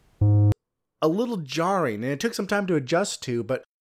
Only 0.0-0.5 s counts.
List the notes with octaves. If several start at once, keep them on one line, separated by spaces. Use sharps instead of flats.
G#2